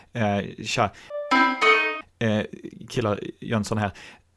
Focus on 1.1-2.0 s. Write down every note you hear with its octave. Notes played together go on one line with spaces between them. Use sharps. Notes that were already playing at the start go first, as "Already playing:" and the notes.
Already playing: D5
C4 E4
A3 D#4 D#5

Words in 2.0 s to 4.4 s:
eh, killar Jönsson här.